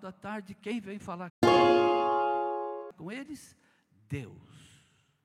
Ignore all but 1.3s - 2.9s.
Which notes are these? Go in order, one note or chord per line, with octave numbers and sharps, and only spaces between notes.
F4 G#4 C#5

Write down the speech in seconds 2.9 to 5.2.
com eles? Deus.